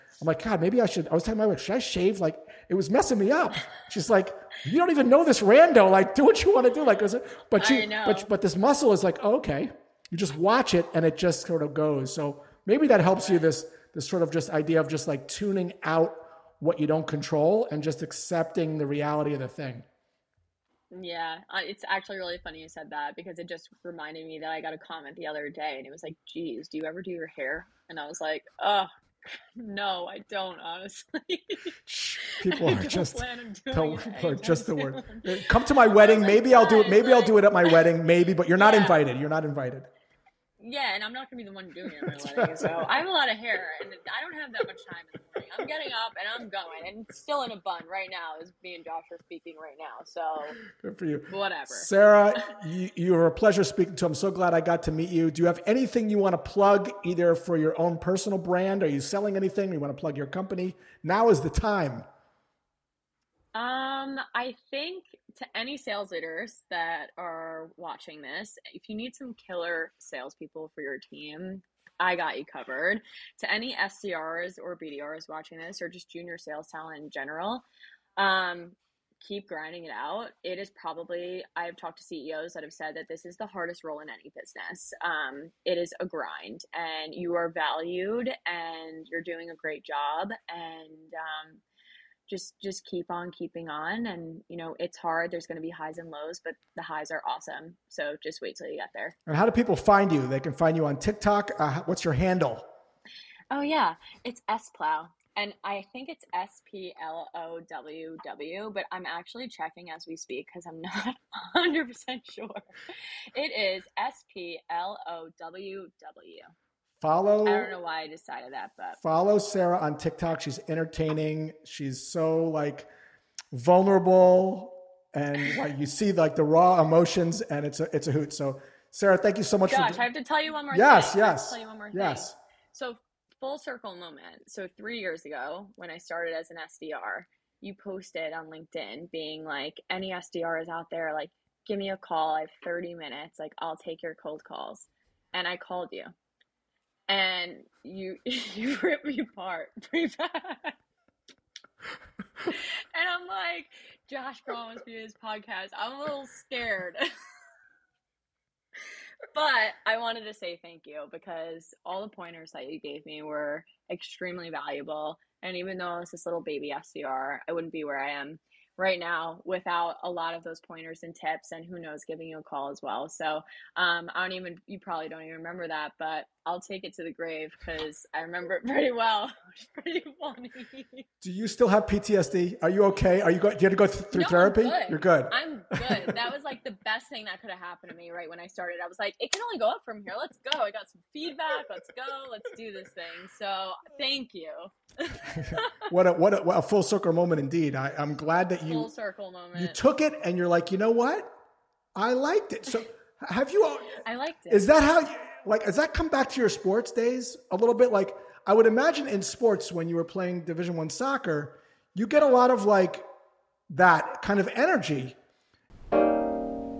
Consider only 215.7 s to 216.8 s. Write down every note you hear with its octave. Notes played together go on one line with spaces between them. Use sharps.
G3 A#3 C#4 D#4